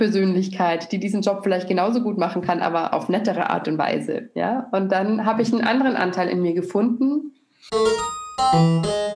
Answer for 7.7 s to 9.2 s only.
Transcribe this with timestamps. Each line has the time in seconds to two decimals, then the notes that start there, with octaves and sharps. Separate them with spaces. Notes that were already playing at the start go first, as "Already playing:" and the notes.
7.72 A3
7.85 A#4
7.99 D#6
8.38 C4
8.53 E3
8.84 G#3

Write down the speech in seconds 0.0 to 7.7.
Persönlichkeit, die diesen Job vielleicht genauso gut machen kann, aber auf nettere Art und Weise. Ja? Und dann habe ich einen anderen Anteil in mir gefunden,